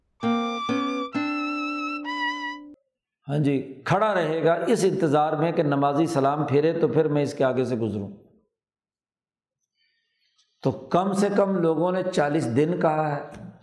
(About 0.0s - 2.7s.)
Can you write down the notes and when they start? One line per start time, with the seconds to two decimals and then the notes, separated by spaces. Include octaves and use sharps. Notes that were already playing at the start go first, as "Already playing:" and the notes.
0.23 A#3 C4 D6
0.69 B3 C#4
1.14 C4 D4 E6
2.06 B5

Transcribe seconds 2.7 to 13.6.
ہاں جی کھڑا رہے گا۔ اس انتظار میں کہ نمازی سلام پھیرے تو پھر میں اس کے آگے سے گزروں۔ تو کم سے کم لوگوں نے چالیس دن کہا ہے